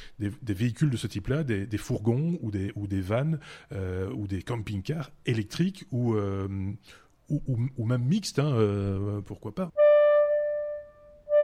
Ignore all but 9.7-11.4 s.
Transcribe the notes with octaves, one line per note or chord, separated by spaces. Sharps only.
D5
D5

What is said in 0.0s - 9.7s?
véhicules de ce type-là, des, fourgons ou des, ou des vannes ou des camping-cars électriques ou ou, même mixte, hein, euh, pourquoi pas.